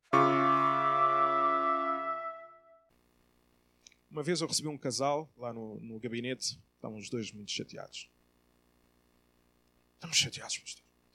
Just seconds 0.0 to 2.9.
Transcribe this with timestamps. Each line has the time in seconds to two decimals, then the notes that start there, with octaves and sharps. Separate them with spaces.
0.13 C#3 F4 E5 C#6 D6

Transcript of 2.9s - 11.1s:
Uma vez eu recebi um casal lá no, no gabinete, estavam os dois muito chateados. Estamos chateados, pastor.